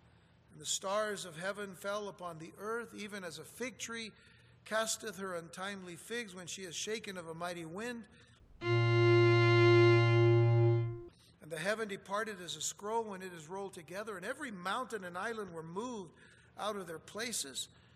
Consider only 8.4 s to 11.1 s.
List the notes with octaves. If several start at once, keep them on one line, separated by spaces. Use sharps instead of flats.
A#2 F4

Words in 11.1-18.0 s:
And the heaven departed as a scroll when it is rolled together, and every mountain and island were moved out of their places.